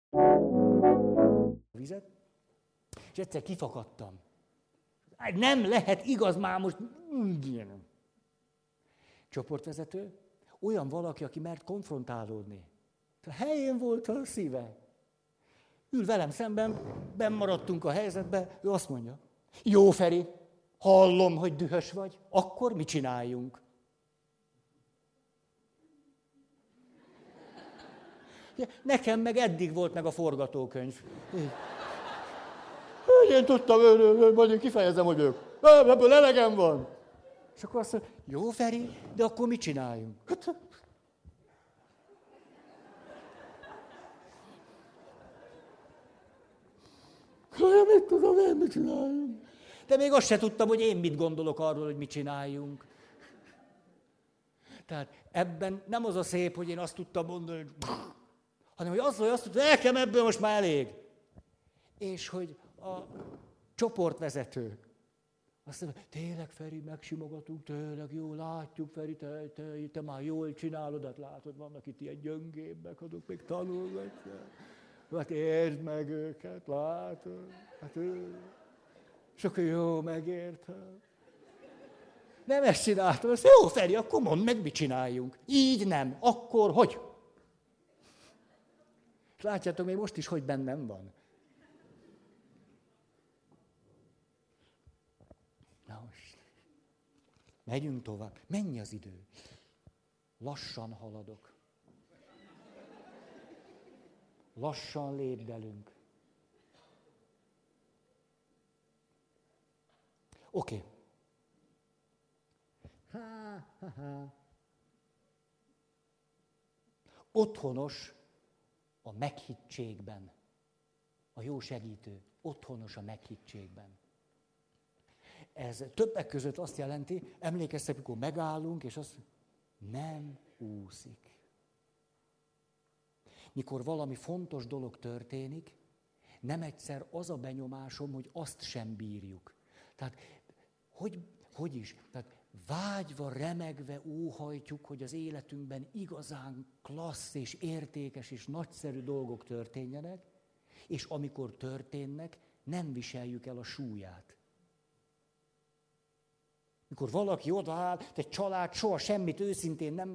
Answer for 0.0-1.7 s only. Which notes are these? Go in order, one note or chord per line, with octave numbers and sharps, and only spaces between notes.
C#2 C#3 E3 G#3 D4 F#4
G#2 F#3 B3
G#1 G#2 G#3 B3 D4 F#4
A1 A2 G#3 B3 C#4 E4